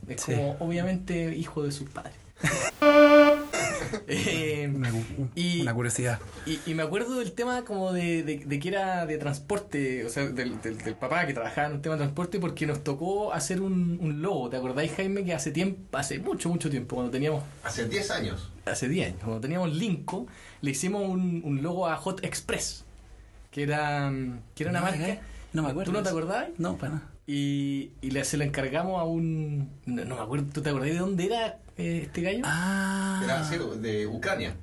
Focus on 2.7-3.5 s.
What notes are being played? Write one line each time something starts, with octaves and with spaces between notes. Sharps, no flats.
D4